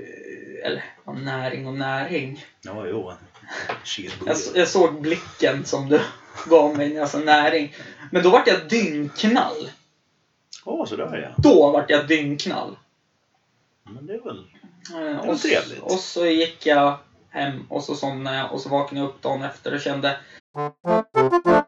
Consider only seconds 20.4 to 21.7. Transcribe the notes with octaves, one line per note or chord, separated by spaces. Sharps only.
D3
F3 A3
C3 A4
F4
F3 A3 D4 F4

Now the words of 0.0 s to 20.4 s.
Eller, näring och näring. Ja, jo. Jag, jag såg blicken som du gav mig när jag sa näring. Men då vart jag dyngknall. Åh, så där ja. Då vart jag dyngknall. Men det är väl... Eh, var och, trevligt. och så gick jag hem och så somnade jag och så vaknade jag upp dagen efter och kände